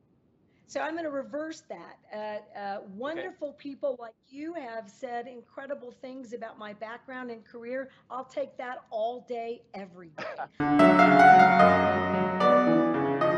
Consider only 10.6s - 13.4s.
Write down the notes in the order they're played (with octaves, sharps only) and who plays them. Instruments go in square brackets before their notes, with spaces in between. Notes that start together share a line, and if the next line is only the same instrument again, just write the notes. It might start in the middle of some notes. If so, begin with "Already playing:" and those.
Already playing: [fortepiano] D3
F#3 E5
F5
C#3
F#5
F#3
F5
F#2 D#5
F#3
F#3
B3 D5
E3
C#3
F3 D#5